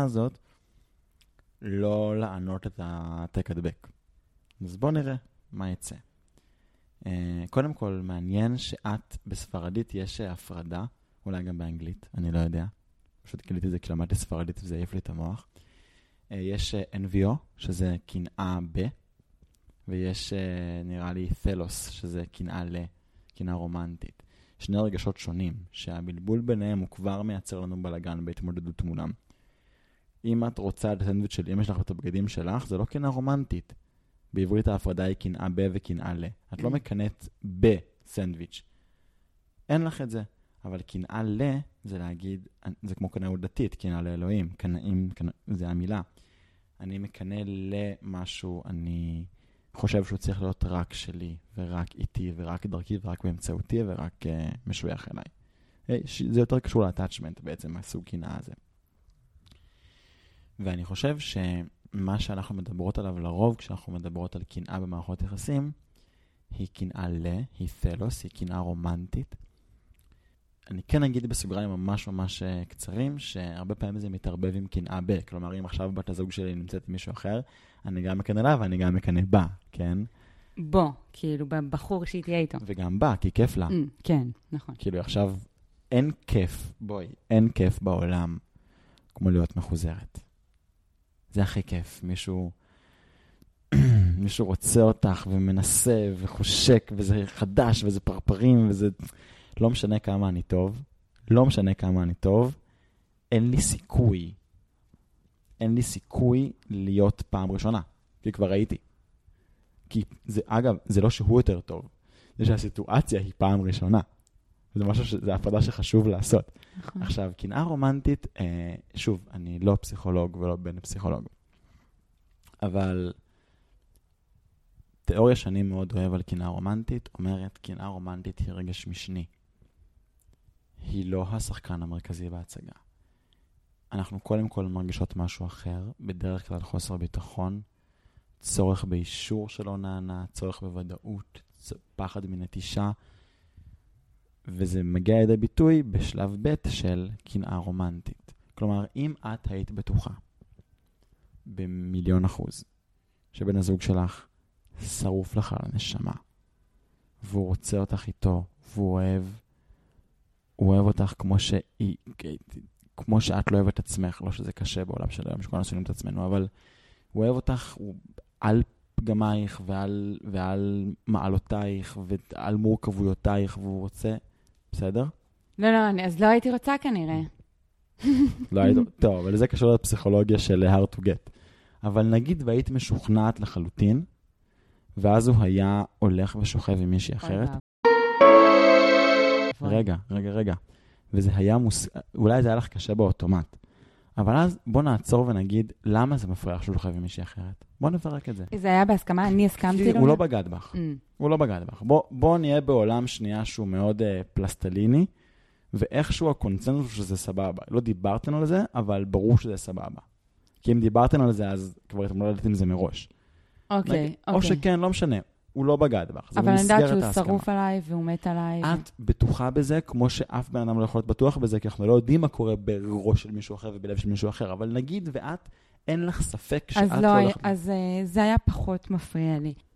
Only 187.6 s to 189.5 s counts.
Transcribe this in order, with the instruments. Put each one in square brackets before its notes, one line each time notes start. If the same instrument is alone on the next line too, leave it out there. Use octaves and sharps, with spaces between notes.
[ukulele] A#4
[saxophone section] G#3 C#4 A4 [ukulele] E4 [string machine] C5 E5 C#7 [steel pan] C#5